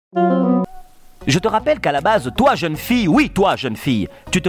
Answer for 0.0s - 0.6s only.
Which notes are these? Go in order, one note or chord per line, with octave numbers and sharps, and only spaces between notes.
F#3 F4
C4
B3